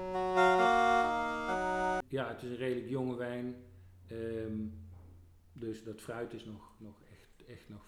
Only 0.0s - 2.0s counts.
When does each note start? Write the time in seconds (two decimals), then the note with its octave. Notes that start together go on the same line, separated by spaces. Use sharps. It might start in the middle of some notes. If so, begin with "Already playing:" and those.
Already playing: F#3
0.14 F#4
0.37 F5
0.58 A#3 F5
1.03 D#4
1.48 F#3 F#5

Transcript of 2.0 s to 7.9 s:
ja, het is een redelijk jonge wijn, ehm, dus dat fruit is nog, nog echt, echt nog